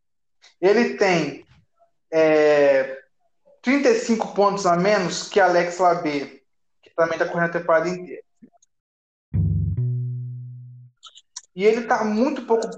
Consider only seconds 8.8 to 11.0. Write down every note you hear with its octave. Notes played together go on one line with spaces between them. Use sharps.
D2 G2 E3
B2